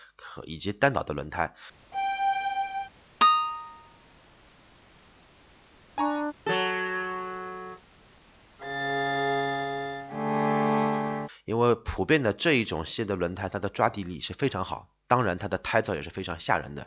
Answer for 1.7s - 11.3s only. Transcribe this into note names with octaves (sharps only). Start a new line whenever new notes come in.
G5
A#5 D#6
D4 G#5 A#5 C#6
F#3 A4
C#3 G#4 F5 A6
D3 A3 G4 G#4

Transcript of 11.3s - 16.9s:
因为普遍的这一种系列的轮胎，它的抓地力是非常好，当然它的胎噪也是非常吓人的。